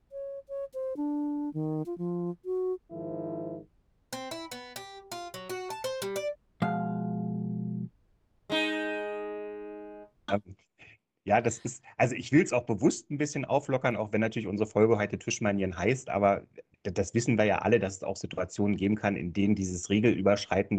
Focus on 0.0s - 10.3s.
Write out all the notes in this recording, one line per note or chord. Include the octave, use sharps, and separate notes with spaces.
C#5
C#5
C5
D4
D#3
F4
F3
F#4
G#2 D#3 F3 E4
C4
E4
B3
G4
F4
F#3
F#4
A5
C5
G3
D5
B2 F3 G#3 F5
G#3 D#4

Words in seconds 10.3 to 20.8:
Ja, das ist, also ich will es auch bewusst ein bisschen auflockern, auch wenn natürlich unsere Folge heute Tischmanieren heißt, aber das wissen wir ja alle, dass es auch Situationen geben kann, in denen dieses Regelüberschreiten,